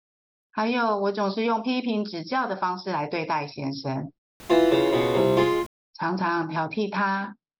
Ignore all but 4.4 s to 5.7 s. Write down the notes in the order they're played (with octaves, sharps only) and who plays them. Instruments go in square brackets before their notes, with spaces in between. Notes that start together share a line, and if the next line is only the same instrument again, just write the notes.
[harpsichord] E3 F4
C#3
B2
C2
G#3 F4